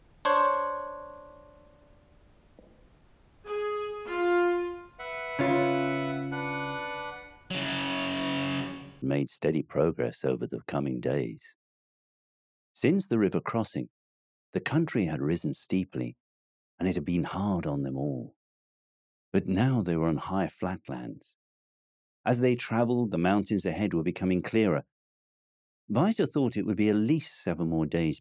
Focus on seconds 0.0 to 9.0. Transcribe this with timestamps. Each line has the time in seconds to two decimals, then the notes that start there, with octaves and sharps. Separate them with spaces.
0.25 D4 C5 C#5
3.45 G#4
4.06 F4
4.99 B4 E5 F#5
5.39 C#3 C#4 F4
6.32 D4 B4 F#5
7.51 C#3 F#3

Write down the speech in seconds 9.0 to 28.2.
made steady progress over the coming days. Since the river crossing, the country had risen steeply, and it had been hard on them all. But now they were on high flatlands. As they travelled, the mountains ahead were becoming clearer. Vita thought it would be at least seven more days